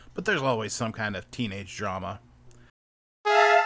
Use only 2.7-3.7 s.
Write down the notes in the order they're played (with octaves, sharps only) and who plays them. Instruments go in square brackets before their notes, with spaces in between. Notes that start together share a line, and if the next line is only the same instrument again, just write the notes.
[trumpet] G#4 [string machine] E5 F5 A5